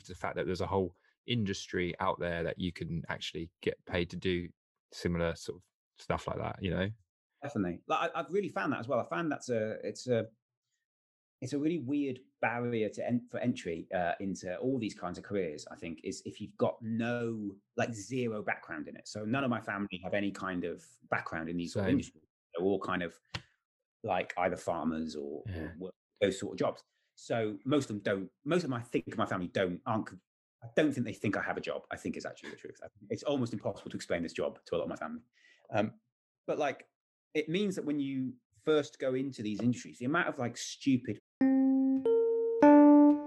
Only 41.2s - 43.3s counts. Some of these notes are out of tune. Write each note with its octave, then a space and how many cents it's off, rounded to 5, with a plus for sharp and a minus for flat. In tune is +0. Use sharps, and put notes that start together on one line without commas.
C4 +30
A#4 -30
D4 -5